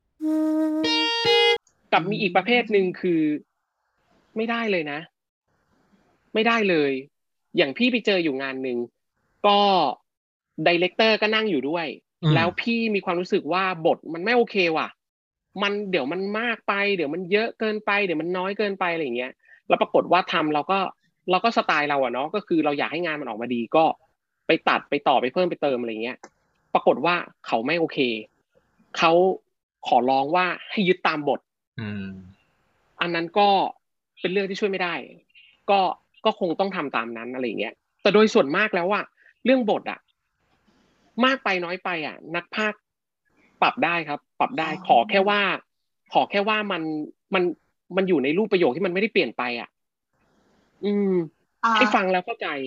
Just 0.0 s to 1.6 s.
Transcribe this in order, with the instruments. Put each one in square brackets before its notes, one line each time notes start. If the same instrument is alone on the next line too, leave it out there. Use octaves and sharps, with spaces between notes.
[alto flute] D#4
[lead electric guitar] A#4
[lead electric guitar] G#4 [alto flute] A#4